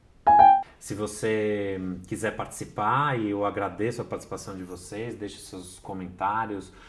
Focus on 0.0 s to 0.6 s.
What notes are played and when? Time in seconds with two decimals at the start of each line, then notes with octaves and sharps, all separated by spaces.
0.27 G#5
0.39 G5